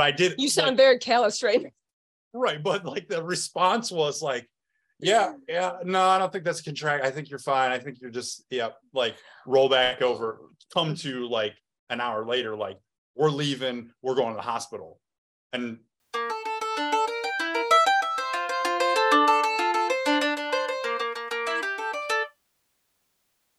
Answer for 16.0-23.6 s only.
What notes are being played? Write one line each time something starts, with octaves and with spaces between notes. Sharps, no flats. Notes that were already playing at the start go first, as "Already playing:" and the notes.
A#3
A4
A4
A4
D4
A4
A#4
G5
E4
A#4
E5
G5
E5
C5
F4
C5
F4
C5
A4
D4
A4
A4
F4
A4
C5
D4
D4
D4
C5
C5
A#3
A#3
A#3
A#3
E4
G4
A4
D5
A4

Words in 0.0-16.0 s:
I did You like, sound very callous right now. Right, but like the response was like, yeah, yeah, no, I don't think that's a contract. I think you're fine. I think you're just, yeah, like roll back over, come to like an hour later, like we're leaving, we're going to the hospital. And